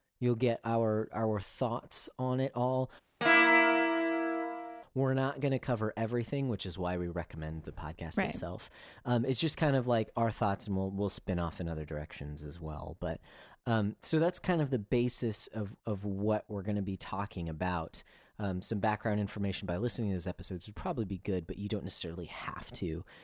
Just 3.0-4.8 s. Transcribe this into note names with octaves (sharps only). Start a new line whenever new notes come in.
A#3 E4